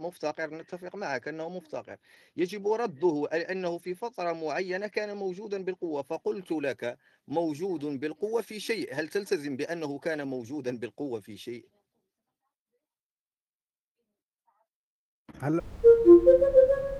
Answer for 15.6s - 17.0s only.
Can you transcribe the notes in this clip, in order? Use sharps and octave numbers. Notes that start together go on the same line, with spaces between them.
A#4
F4
C5
C#5
C5
C#5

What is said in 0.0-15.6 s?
مفتقر نتفق معك أنه مفتقر. يجب رده أنه في فترة معينة كان موجودا بالقوة. فقلت لك موجود بالقوة في شيء. هل تلتزم بأنه كان موجودا بالقوة في شيء؟ هل